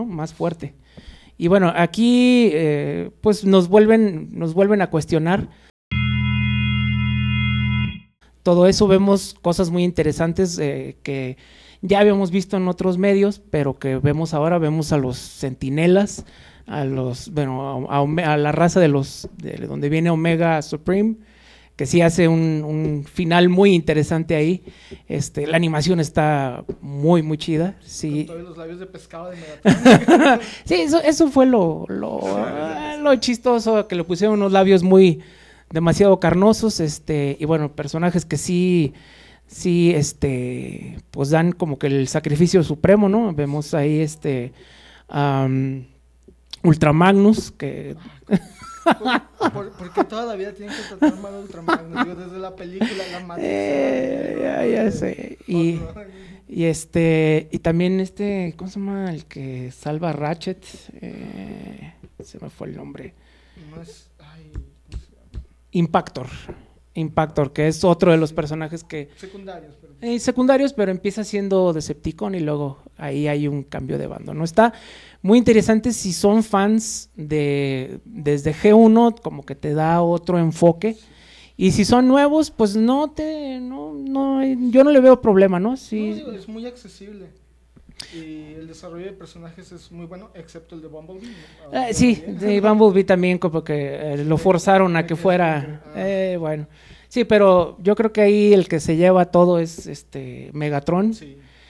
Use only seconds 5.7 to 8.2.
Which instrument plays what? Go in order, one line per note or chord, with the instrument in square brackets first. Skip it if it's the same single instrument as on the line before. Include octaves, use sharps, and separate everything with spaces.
[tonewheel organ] E2 B2 F3 G#3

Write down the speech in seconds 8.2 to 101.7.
todo eso. Vemos cosas muy interesantes eh, que ya habíamos visto en otros medios, pero que vemos ahora. Vemos a los centinelas, a los, bueno, a, la raza de los, de donde viene Omega Supreme, que sí hace un, un final muy interesante ahí. Este, la animación está muy, muy chida. Sí, Con todos los labios de pescado de. Sí, eso, eso fue lo, lo, lo chistoso, que le pusieron unos labios muy demasiado carnosos, este, y bueno, personajes que sí, sí, este, pues dan como que el sacrificio supremo, ¿no? Vemos ahí este am, Ultramagnus, que ¿Por, por qué toda la vida tienen que tratar mal a Ultraman? Digo, desde la película, la. Eh, ya, ya sé. Y, este, y también este, ¿cómo se llama? El que salva a Ratchet, eh, se me fue el nombre. No es. Ay, ¿cómo se llama? Impactor. Impactor, que es otro de los personajes que Secundarios, pero. eh, secundarios, pero empieza siendo Decepticon y luego ahí hay un cambio de bando. No está muy interesante si son fans de desde G1, como que te da otro enfoque. Y si son nuevos, pues no te no no yo no le veo problema, ¿no? No, Sí. digo, es muy accesible. Y el desarrollo de personajes es muy bueno, excepto el de Bumblebee. Eh, sí, sí, Bumblebee también como que eh, lo forzaron a que fuera, eh, bueno, sí, pero yo creo que ahí el que se lleva todo es este Megatron, Sí.